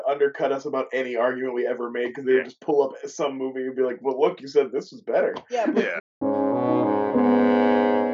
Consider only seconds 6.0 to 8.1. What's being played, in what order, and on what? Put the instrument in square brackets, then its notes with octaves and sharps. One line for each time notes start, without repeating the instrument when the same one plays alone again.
[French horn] G#2 [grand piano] C#4
[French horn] B2
[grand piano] D#4
[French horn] G#2
[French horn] G#2 [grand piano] B3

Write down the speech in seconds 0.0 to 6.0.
undercut us about any argument we ever made because they Yeah. would just pull up some movie and be like, "Well, look, you said this was better." Yeah, but Yeah.